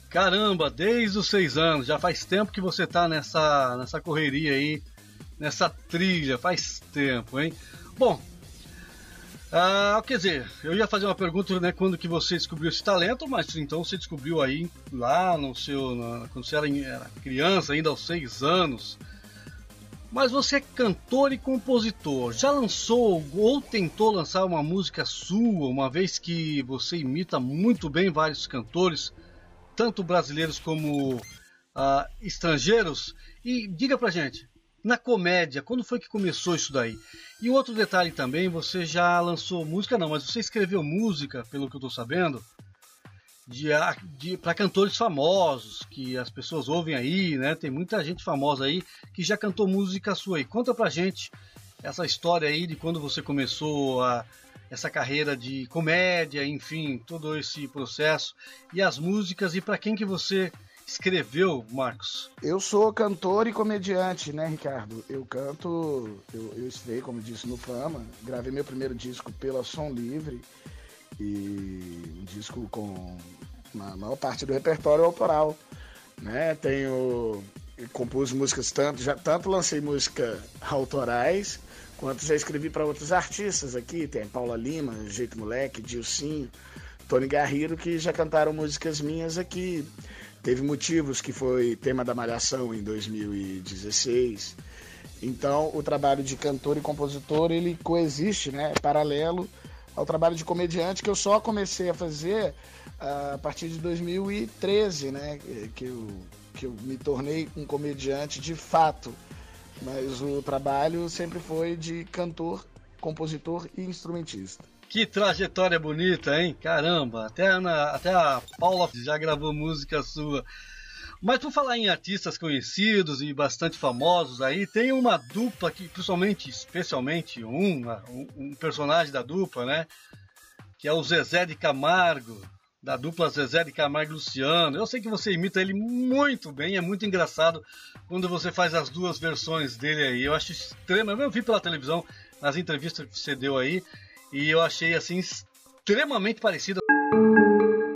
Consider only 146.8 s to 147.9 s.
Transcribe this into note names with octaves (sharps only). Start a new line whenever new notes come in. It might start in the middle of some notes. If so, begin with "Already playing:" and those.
Already playing: A4
D4
A3 A4
G#3 D4
A4